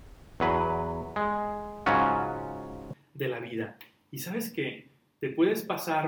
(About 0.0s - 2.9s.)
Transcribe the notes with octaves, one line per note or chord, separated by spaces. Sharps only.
E2 F#3 B4
G#3
G#2 C#3 F#3 C#4 F4 F#4